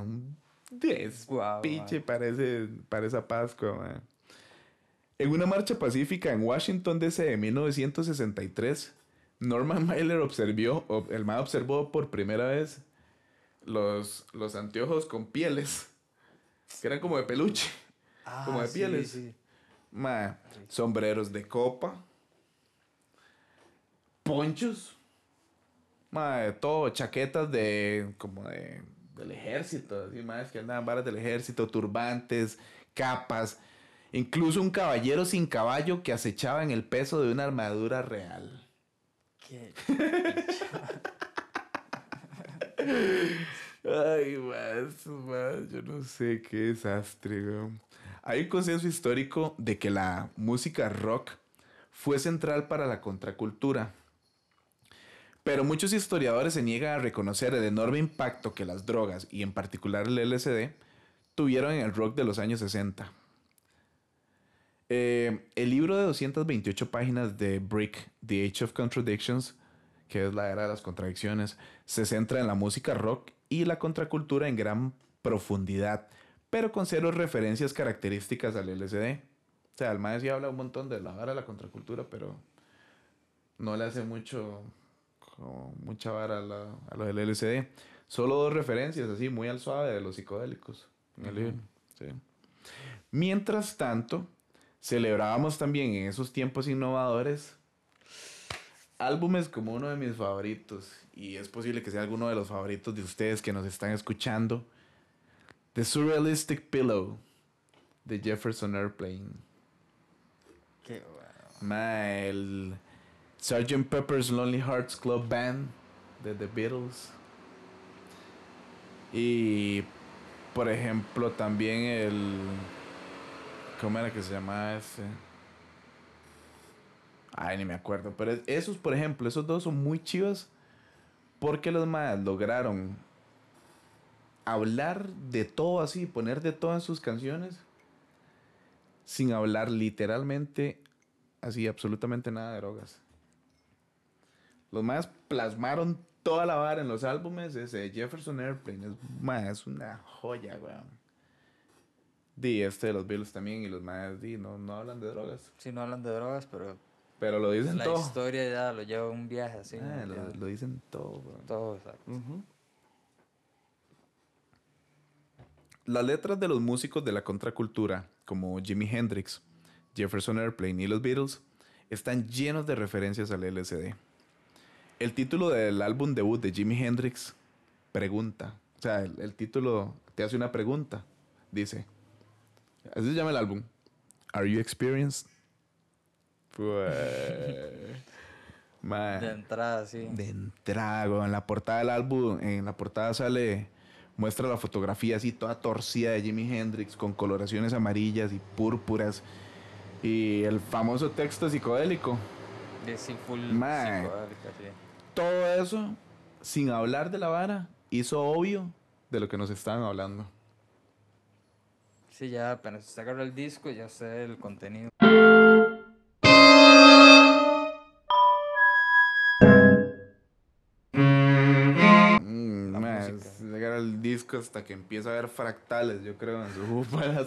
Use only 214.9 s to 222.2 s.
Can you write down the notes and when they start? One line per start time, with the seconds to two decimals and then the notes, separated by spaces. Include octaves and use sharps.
215.02 A3 G4 A4 F5
216.25 C#4 D4 C5 D#5
218.10 D5 B5
218.56 G#6
219.41 G2 C3 G#3 B4
220.96 C#3
221.77 F3 G#3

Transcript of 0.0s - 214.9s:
Un despiche man. parece, para esa Pascua, man. En una marcha pacífica en Washington DC de 1963, Norman Mailer observó, ob- el man observó por primera vez los, los anteojos con pieles, que eran como de peluche, como de Ah, sí, pieles. sí. Ma, sombreros de copa, ponchos, ma, todo, chaquetas de como de del ejército, así más que andaban varas del ejército, turbantes, capas, incluso un caballero sin caballo que acechaba en el peso de una armadura real. Qué Ay, más, más, yo no sé qué desastre. Hay un consenso histórico de que la música rock fue central para la contracultura. Pero muchos historiadores se niegan a reconocer el enorme impacto que las drogas, y en particular el LSD, tuvieron en el rock de los años 60. Eh, el libro de 228 páginas de Brick, The Age of Contradictions, que es la era de las contradicciones, se centra en la música rock y la contracultura en gran profundidad, pero con cero referencias características al LSD. O sea, maestro sí habla un montón de la vara de la contracultura, pero no le hace mucho, como mucha vara a, la- a lo del LSD. Solo dos referencias, así, muy al suave de los psicodélicos. Mientras tanto, celebrábamos también en esos tiempos innovadores álbumes como uno de mis favoritos, y es posible que sea alguno de los favoritos de ustedes que nos están escuchando, The Surrealistic Pillow de Jefferson Airplane. Qué bueno. Ma, el Sgt. Pepper's Lonely Hearts Club Band de The Beatles. Y por ejemplo también el ¿cómo era que se llamaba ese? Ay, ni me acuerdo, pero es- esos por ejemplo, esos dos son muy chivas porque los más lograron hablar de todo así, poner de todo en sus canciones sin hablar literalmente así absolutamente nada de drogas. Los más plasmaron toda la vara en los álbumes. Ese Jefferson Airplane es, ma, es una joya, weón. Di este de los Beatles también y los más di, no, no hablan de drogas. Si no hablan de drogas, pero Pero lo dicen la todo. historia ya lo lleva a un viaje así. Ah, ¿me lo, dicen todo. Todo, exacto. Las letras de los músicos de la contracultura, como Jimi Hendrix, Jefferson Airplane y los Beatles, están llenos de referencias al LSD. El título del álbum debut de Jimi Hendrix, Pregunta. O sea, el, el título te hace una pregunta. Dice, así se llama el álbum. Are you experienced? Pues... De entrada, sí. De entrada. En la portada del álbum, en la portada sale, muestra la fotografía así toda torcida de Jimi Hendrix con coloraciones amarillas y púrpuras. Y el famoso texto psicodélico. De sí, full psicodélica, sí. Todo eso, sin hablar de la vara, hizo obvio de lo que nos estaban hablando. Sí, ya apenas usted agarra el disco, ya sé el contenido.